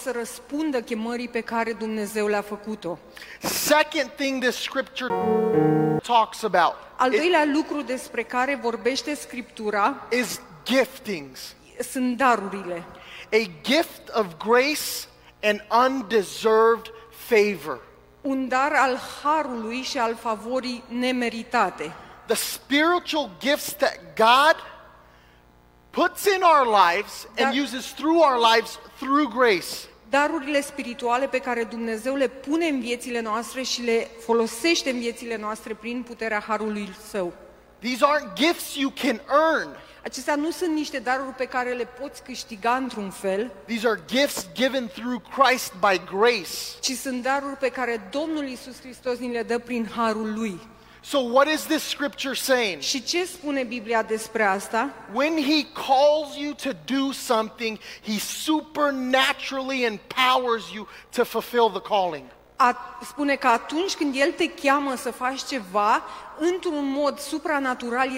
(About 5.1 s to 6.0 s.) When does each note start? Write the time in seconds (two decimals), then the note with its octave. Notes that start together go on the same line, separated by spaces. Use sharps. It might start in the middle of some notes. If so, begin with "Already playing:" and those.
Already playing: F#3 A#4
5.21 A3
5.53 D#3